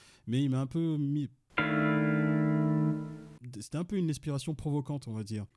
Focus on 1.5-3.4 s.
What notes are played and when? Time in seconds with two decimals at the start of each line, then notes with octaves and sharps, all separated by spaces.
1.58 D#3 A3 D4 E4 F5